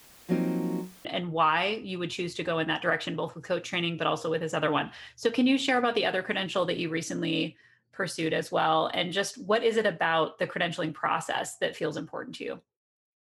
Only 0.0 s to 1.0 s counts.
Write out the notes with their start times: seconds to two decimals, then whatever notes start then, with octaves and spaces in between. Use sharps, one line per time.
0.29 F3 F#3 A#3 C4 D#4 F4